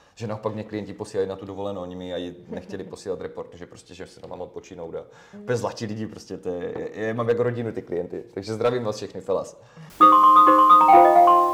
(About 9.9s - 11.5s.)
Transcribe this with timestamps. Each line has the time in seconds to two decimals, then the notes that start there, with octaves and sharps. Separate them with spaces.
10.00 D#4 G4 C5 D#6
10.12 C6
10.23 C6
10.36 D#6
10.47 D#4 G4 C5 C6
10.58 C6
10.70 D#6
10.81 A#5
10.88 G5
10.93 F4 C5 F5
11.05 D#5
11.15 F5
11.27 C6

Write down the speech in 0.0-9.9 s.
Že naopak mě klienti posílají na tu dovolenou, oni mi ji nechtěli posílat report, že prostě, že si tam mám odpočinout a Mhm. bez zlatí lidi, prostě to je, je, mám jako rodinu ty klienty, takže zdravím vás všechny, felas.